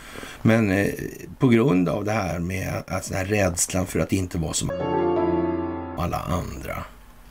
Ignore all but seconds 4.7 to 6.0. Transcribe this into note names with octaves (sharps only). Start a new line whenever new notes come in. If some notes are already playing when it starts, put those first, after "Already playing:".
Already playing: F2 C#5
D3 F3 A4
G4
F4
F2 E4